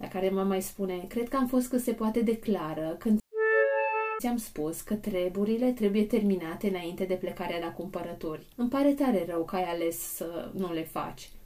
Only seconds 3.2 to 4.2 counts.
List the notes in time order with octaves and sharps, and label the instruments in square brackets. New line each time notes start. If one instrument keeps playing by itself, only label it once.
[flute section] A4
C#5
A5
A4